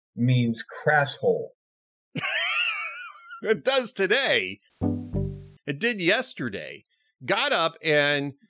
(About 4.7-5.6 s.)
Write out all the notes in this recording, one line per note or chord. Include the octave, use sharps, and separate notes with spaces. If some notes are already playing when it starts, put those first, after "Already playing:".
G2 E3 G#3 B3 D4
G#1 G2 D3 G3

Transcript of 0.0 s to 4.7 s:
means crasshole. It does today.